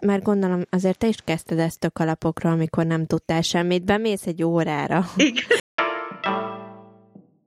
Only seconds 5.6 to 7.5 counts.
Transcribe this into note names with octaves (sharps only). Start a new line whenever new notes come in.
E4 F4 A4 A#4 D5
A2 G3 E5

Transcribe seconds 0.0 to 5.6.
mert gondolom azért te is kezdted ezt tök alapokról, amikor nem tudtál semmit, bemész egy órára, Igen.